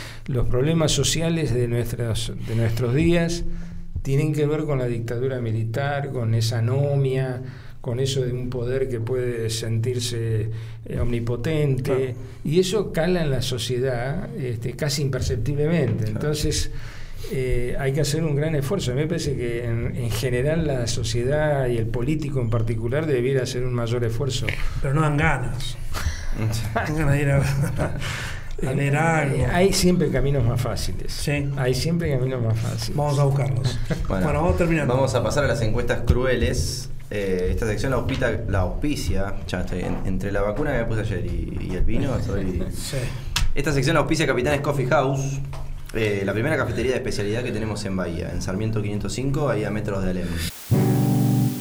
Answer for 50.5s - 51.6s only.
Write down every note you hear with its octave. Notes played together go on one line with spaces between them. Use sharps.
B2 D3 F#3 G3